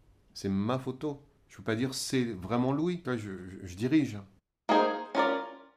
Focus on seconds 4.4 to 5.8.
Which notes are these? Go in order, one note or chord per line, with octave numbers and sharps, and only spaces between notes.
A#3 D#4 G#4 C5
C#4 F4 A#4 D5